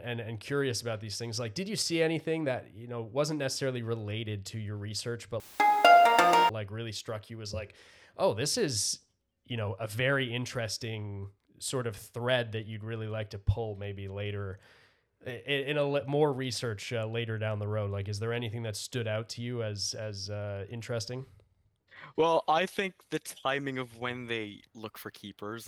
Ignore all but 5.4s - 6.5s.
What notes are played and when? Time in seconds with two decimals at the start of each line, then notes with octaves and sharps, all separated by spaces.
5.60 G#4
5.85 F5
6.05 A#3
6.18 F3
6.33 A#4